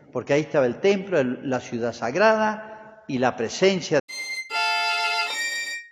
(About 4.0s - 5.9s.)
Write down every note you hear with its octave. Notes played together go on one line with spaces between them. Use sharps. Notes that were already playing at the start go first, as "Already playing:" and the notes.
C7
A4 F5
A#6 D7